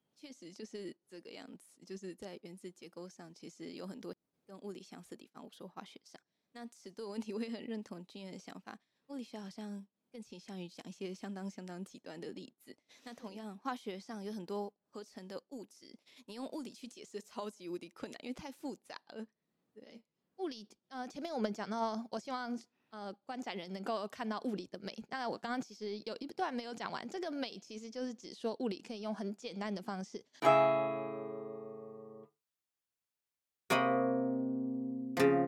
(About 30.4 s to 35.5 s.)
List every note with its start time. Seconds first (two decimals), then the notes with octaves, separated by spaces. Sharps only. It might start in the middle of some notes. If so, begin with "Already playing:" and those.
30.42 A2 C#3 G#4 E5
33.70 C3 A#3 C#5 D#5 B5
35.17 C#3 F3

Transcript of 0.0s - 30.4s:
确实就是这个样子，就是在原子结构上，其实有很多跟物理相似的地方。我说化学上，那尺度问题，我也很认同君的想法。物理学好像更倾向于讲一些相当相当极端的例子。那同样，化学上有很多合成的物质，你用物理去解释超级无敌困难，因为太复杂了。对，物理，呃，前面我们讲到，我希望。呃，观展人能够看到物理的美。那我刚刚其实有一段没有讲完，这个美其实就是指说物理可以用很简单的方式